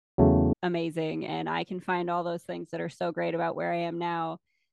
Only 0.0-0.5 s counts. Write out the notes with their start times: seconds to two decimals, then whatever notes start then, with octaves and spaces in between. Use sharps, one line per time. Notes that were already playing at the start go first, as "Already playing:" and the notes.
0.18 E2 C#3 F#3 A3